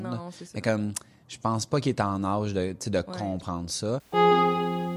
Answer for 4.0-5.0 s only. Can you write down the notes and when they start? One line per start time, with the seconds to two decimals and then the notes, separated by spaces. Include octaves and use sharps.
4.13 F3 G#4
4.31 C4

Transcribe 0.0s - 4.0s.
Non, c'est ça. Mais comme, je pense pas qu'il est en âge de, tu sais, de comprendre ça.